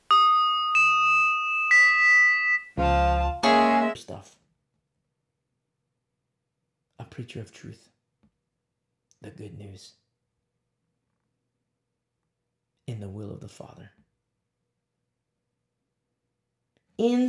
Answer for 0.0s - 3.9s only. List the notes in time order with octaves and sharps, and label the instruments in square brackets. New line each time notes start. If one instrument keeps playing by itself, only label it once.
[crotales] D#6
E7
B6
[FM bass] C#2 [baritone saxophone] F3 [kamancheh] F4 A5
[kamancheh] G#3 E5 [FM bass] A#3 [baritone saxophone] C#4 [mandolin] G#4